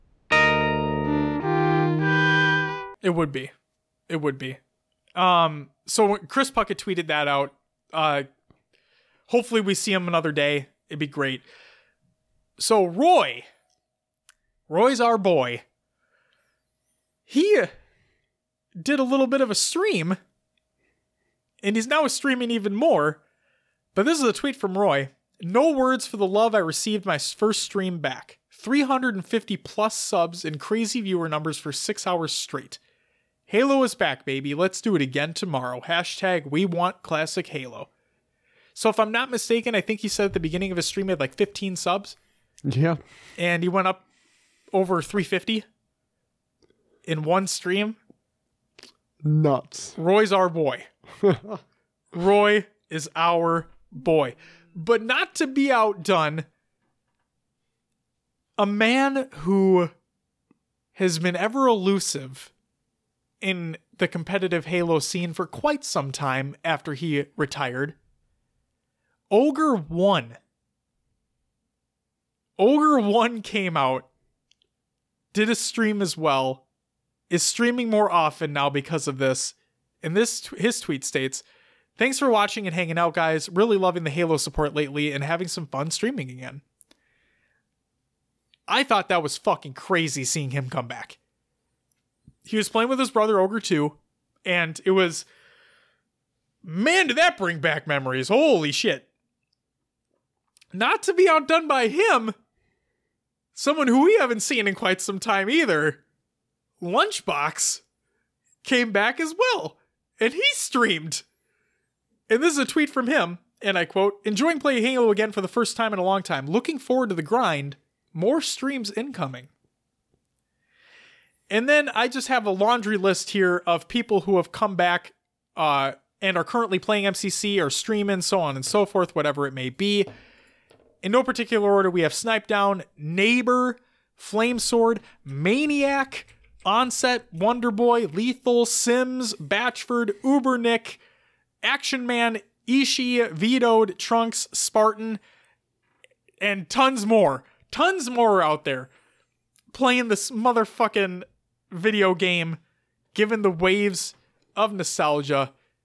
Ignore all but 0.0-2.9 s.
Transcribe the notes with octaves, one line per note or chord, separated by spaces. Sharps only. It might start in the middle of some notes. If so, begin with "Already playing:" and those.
D2 A#4 D#5
D4
D#3 F4 G4
G4 B4 G6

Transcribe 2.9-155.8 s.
It would be. It would be. Um so Chris Puckett tweeted that out. Uh hopefully we see him another day. It'd be great. So Roy Roy's our boy. He did a little bit of a stream and he's now streaming even more. But this is a tweet from Roy. No words for the love I received my first stream back. 350 plus subs and crazy viewer numbers for six hours straight. Halo is back, baby. Let's do it again tomorrow. Hashtag we want classic Halo. So if I'm not mistaken, I think he said at the beginning of his stream he had like 15 subs Yeah. and he went up over 350 in one stream. Nuts. Roy's our boy. Roy is our boy. But not to be outdone, a man who has been ever elusive in the competitive Halo scene for quite some time after he retired. Ogre 1. Ogre 1 came out, did a stream as well, is streaming more often now because of this. And this his tweet states, "Thanks for watching and hanging out, guys. Really loving the Halo support lately and having some fun streaming again." I thought that was fucking crazy seeing him come back. He was playing with his brother Ogre 2, and it was man, did that bring back memories. Holy shit. Not to be outdone by him, someone who we haven't seen in quite some time either. Lunchbox came back as well, and he streamed. And this is a tweet from him, and I quote Enjoying playing Halo again for the first time in a long time. Looking forward to the grind. More streams incoming. And then I just have a laundry list here of people who have come back uh, and are currently playing MCC or streaming, so on and so forth, whatever it may be. In no particular order, we have Snipe Down, Neighbor, Flame Sword, Maniac, Onset, Wonderboy, Lethal, Sims, Batchford, Ubernick, Action Man, Ishii, Vetoed, Trunks, Spartan, and tons more. Tons more out there playing this motherfucking video game, given the waves of nostalgia.